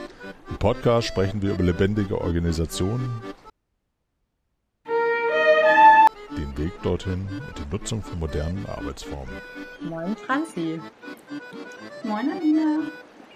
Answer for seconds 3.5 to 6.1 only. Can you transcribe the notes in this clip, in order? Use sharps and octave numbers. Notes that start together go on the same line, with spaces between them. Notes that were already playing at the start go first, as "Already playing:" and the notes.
A#4
D#5
A5